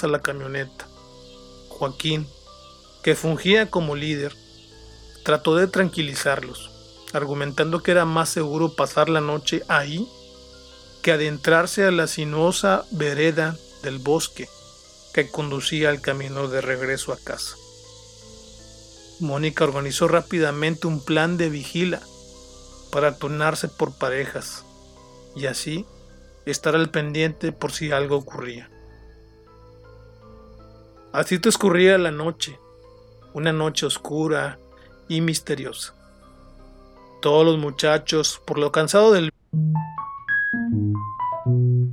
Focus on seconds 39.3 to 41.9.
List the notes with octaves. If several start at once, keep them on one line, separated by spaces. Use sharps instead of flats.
D#3
A5
C#6
G#6
A#3
G#2
C6
B5
E5
B2